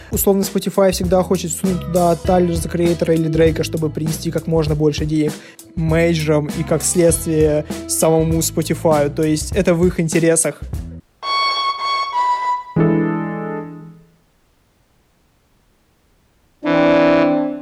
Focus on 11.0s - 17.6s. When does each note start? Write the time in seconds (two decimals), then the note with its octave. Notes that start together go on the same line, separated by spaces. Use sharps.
11.24 C#6
11.80 C#6
12.14 B5
12.76 E3 G#3 D4 E4 A4
16.65 E3 C4 D4